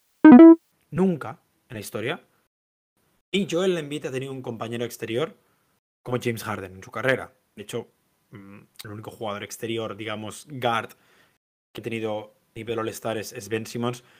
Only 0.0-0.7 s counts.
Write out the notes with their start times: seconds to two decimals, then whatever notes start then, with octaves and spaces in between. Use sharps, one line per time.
0.24 D#4
0.32 B3
0.39 E4